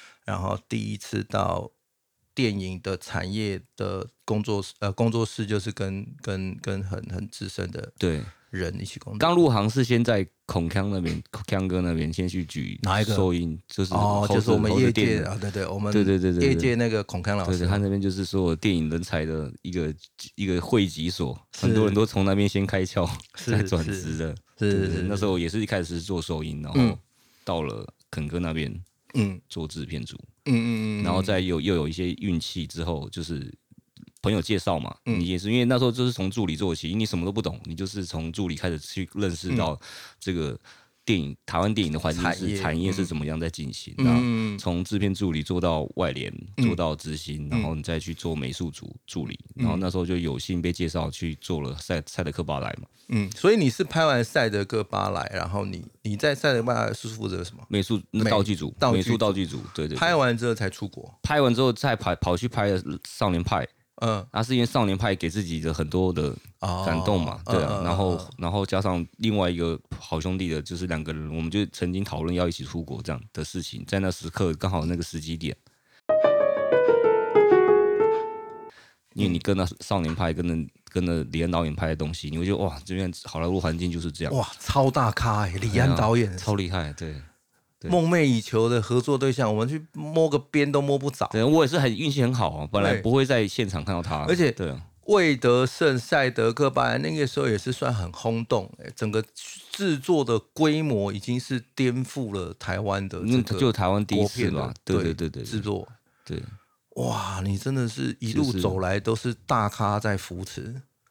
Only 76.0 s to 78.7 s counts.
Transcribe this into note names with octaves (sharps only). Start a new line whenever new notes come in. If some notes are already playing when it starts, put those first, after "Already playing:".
D#5
D5
C#5
C#5
B4
A#4
A4
G#4
F#4
G#4
A4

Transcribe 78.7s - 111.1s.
因为你跟那少年派跟着跟着李安导演拍的东西，你会觉得哇，这边好莱坞环境就是这样，哇，超大咖哎、李安导演，超厉害，对对。梦寐以求的合作对象，我们去摸个边都摸不着。对，我也是很运气很好啊，本来不会在现场看到他，而且对啊，魏德胜、赛德克巴莱那个时候也是算很轰动哎、整个制作的规模已经是颠覆了台湾的那就台湾第一片次吧的，对对对对对制作。对，哇，你真的是一路走来都是大咖在扶持。